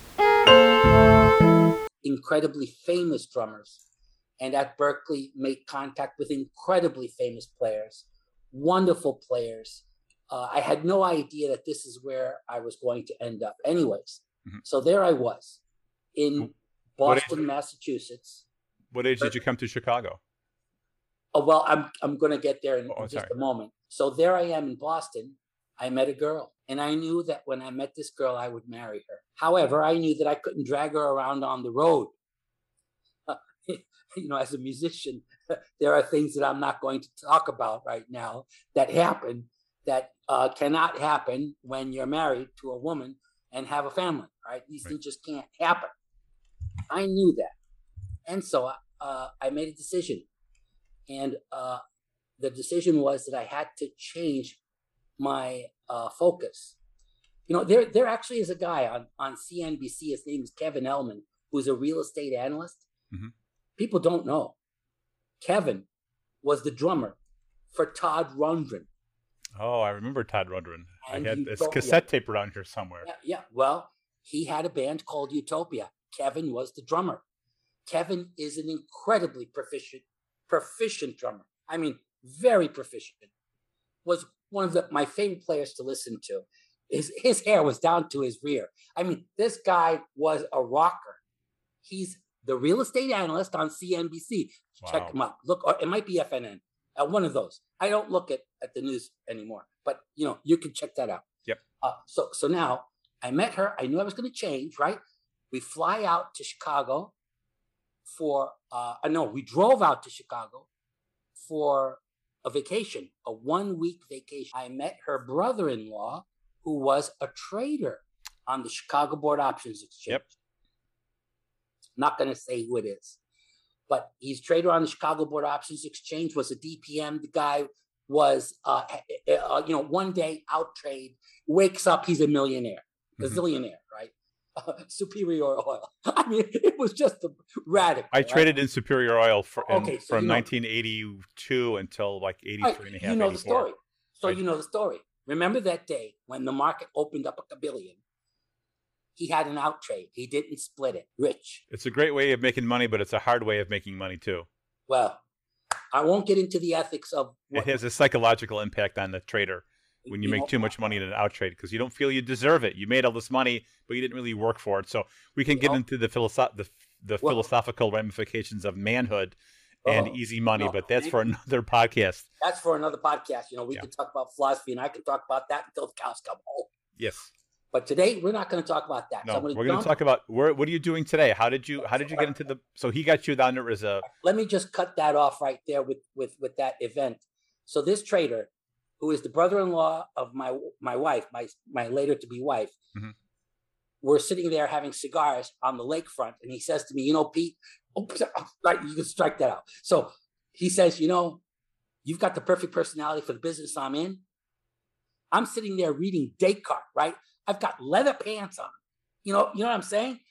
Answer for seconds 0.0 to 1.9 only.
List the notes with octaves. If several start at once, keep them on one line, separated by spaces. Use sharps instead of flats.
G#4 A#4
A#3 A4 C5 F7
G#1 D2 A2 A3
E3 G#3 E4